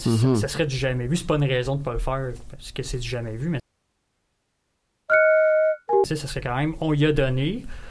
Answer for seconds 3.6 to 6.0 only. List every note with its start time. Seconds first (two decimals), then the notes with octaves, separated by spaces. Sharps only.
5.10 D#5 F6 F#6 C#7
5.89 G4 A#4 G#5